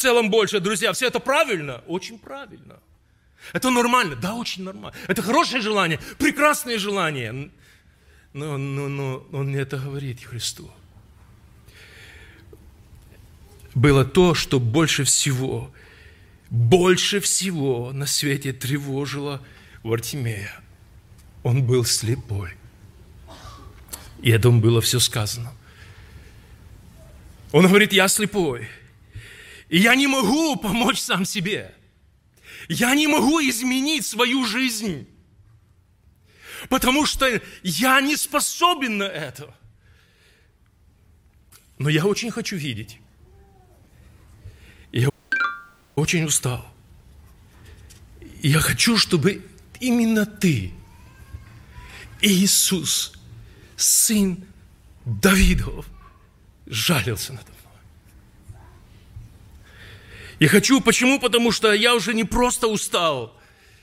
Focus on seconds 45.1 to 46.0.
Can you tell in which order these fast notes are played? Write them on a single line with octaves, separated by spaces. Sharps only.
G6 D7 F6 D6